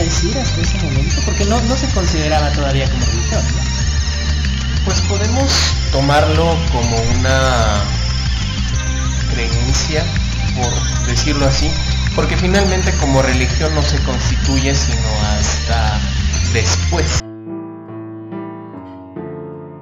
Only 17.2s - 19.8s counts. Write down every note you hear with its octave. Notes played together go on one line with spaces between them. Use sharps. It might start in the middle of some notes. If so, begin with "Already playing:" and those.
Already playing: A2
E3 G3
A2
E3 G3
F#2
D3 F3 A3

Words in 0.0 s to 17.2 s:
decir, hasta ese momento, porque no, no se consideraba todavía como religión. Pues podemos tomarlo como una creencia, por decirlo así, porque finalmente como religión no se constituye sino hasta después,